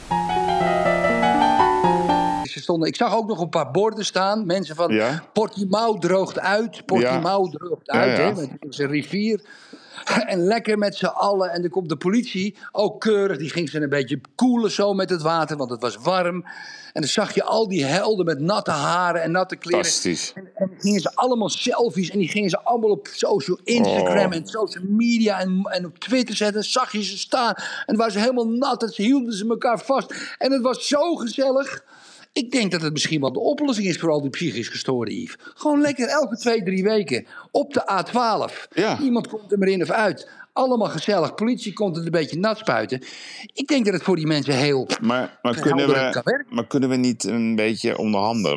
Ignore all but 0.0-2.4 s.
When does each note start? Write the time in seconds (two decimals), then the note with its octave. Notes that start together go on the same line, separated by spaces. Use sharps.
0.11 F3 G#5 A#5
0.29 F#5 G#5
0.36 F#4
0.48 F5 G5
0.60 F3 E5
0.66 D#5 F5
0.85 F3 D5 E5
1.04 D5 E5
1.10 A#3
1.22 F#5 G#5
1.34 D4
1.41 G5 A5
1.59 F#4 A5 B5
1.84 F3 G#5 A#5
2.09 D4 G5 A5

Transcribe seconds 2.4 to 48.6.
Ze stonden, ik zag ook nog een paar borden staan. Mensen van Ja. Portimao droogt uit. Portimao droogt uit. ja. Hè, het is een rivier. En lekker met z'n allen. En dan komt de politie, ook keurig. Die ging ze een beetje koelen zo met het water, want het was warm. En dan zag je al die helden met natte haren en natte kleren. Fantastisch. En, en gingen ze allemaal selfies en die gingen ze allemaal op social Instagram Oh. en social media en, en op Twitter zetten. En zag je ze staan en dan waren ze helemaal nat en ze hielden ze elkaar vast. En het was zo gezellig. Ik denk dat het misschien wel de oplossing is voor al die psychisch gestoorden, Yves. Gewoon lekker elke twee, drie weken op de A12. Ja. Iemand komt er maar in of uit. Allemaal gezellig. Politie komt het een beetje nat spuiten. Ik denk dat het voor die mensen heel... Maar, maar, kunnen we, maar kunnen we niet een beetje onderhandelen?